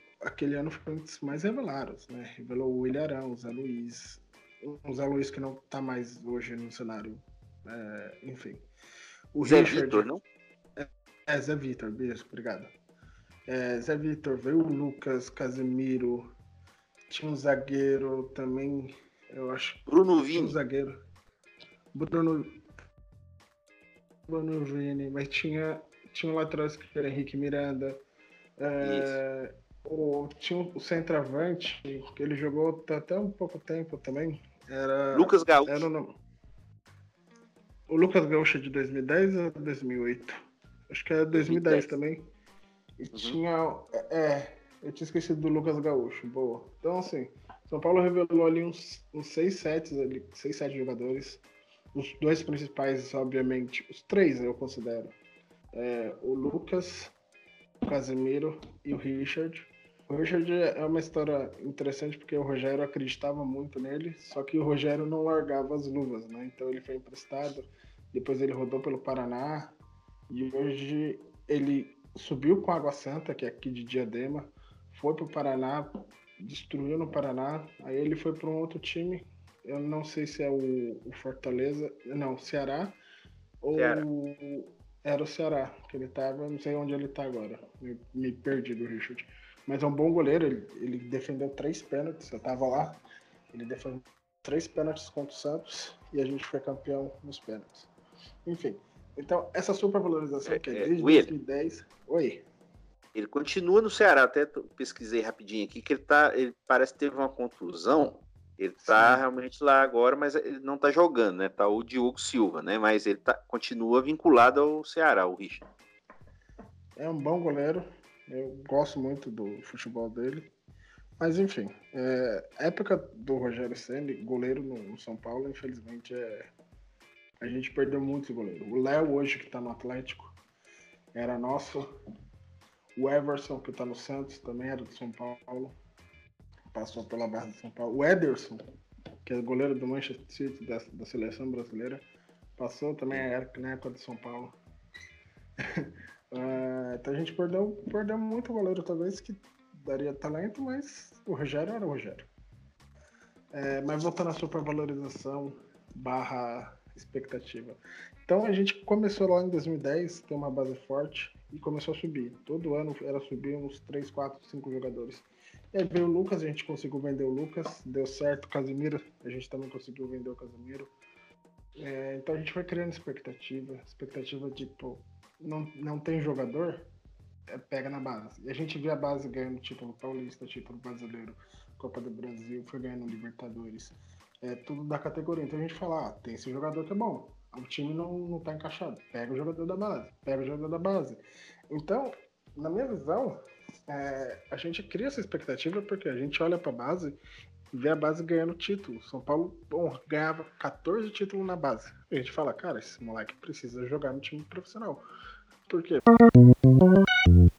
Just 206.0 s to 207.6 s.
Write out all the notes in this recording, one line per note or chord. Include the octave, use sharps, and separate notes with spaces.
A#3
A#3
B2
C3
F#3
G3
F#5
F2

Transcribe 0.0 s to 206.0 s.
aquele ano foi um dos mais revelados, né? Revelou o Ilharão, o Zé Luiz, um Zé Luiz que não está mais hoje no cenário, é, enfim. O Zé Richard, Vitor, não? É, é Zé Vitor, beijo, obrigado. É, Zé Vitor, veio o Lucas, Casemiro, tinha um zagueiro também, eu acho. Bruno Vini. Um zagueiro. Bruno. Bruno Vini, mas tinha, tinha um lateral que era Henrique Miranda. É, o, tinha o centroavante, que ele jogou até um pouco tempo também. Era, Lucas Gaúcho. Era o, o Lucas Gaúcho é de 2010 ou 2008? Acho que é 2010, 2010. também. E uhum. tinha. É, eu tinha esquecido do Lucas Gaúcho. Boa. Então, assim, São Paulo revelou ali uns, uns 6 sets, ali, 6, 7 jogadores. Os dois principais, obviamente, os três eu considero. É, o Lucas, o Casemiro e o Richard. O Richard é uma história interessante porque o Rogério acreditava muito nele, só que o Rogério não largava as luvas, né? Então ele foi emprestado, depois ele rodou pelo Paraná e hoje ele subiu com a Água Santa, que é aqui de Diadema, foi pro Paraná, destruiu no Paraná, aí ele foi para um outro time, eu não sei se é o, o Fortaleza, não, Ceará, ou Ceará. Era o Ceará que ele tava, não sei onde ele tá agora. Me, me perdi do Richard. Mas é um bom goleiro, ele, ele defendeu três pênaltis, eu tava lá. Ele defendeu três pênaltis contra o Santos e a gente foi campeão nos pênaltis. Enfim, então essa supervalorização é, que é, é desde Will, 2010. Oi. Ele continua no Ceará, até pesquisei rapidinho aqui, que ele tá. Ele parece que teve uma contusão ele tá Sim. realmente lá agora, mas ele não tá jogando, né? Tá o Diogo Silva, né? Mas ele tá, continua vinculado ao Ceará, o Richard. É um bom goleiro. Eu gosto muito do futebol dele. Mas enfim, é, época do Rogério Senna, goleiro no, no, São Paulo, infelizmente é. A gente perdeu muitos goleiros. O Léo hoje que tá no Atlético era nosso. O Everson que tá no Santos também era do São Paulo passou pela base de São Paulo. O Ederson, que é goleiro do Manchester City da, da seleção brasileira, passou também na época de São Paulo. uh, então a gente perdeu, perdeu muito goleiro, talvez que daria talento, mas o Rogério era o Rogério. É, mas voltando à supervalorização barra expectativa. Então a gente começou lá em 2010, tem uma base forte e começou a subir. Todo ano era subir uns 3, 4, 5 jogadores. E aí veio o Lucas, a gente conseguiu vender o Lucas, deu certo. Casimiro, a gente também conseguiu vender o Casimiro. É, então a gente foi criando expectativa, expectativa de, pô, não, não tem jogador, é, pega na base. E a gente vê a base ganhando título paulista, título brasileiro, Copa do Brasil, foi ganhando Libertadores. É tudo da categoria. Então a gente fala, ah, tem esse jogador que é bom. O time não, não tá encaixado. Pega o jogador da base, pega o jogador da base. Então, na minha visão, é, a gente cria essa expectativa porque a gente olha para a base e vê a base ganhando título. São Paulo bom, ganhava 14 títulos na base. A gente fala, cara, esse moleque precisa jogar no time profissional. Por quê?